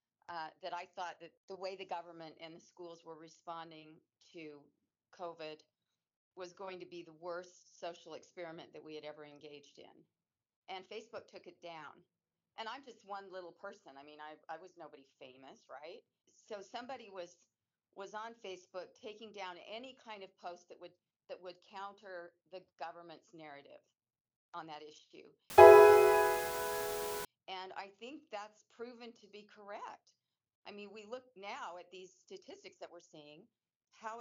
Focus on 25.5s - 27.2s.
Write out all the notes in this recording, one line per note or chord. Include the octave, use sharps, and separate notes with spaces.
F#4 G#4 B4 E5 G#5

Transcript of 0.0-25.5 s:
uh, that I thought that the way the government and the schools were responding to COVID was going to be the worst social experiment that we had ever engaged in. And Facebook took it down. And I'm just one little person. I mean, I, I was nobody famous, right? So somebody was was on Facebook taking down any kind of post that would– that would counter the government's narrative on that issue.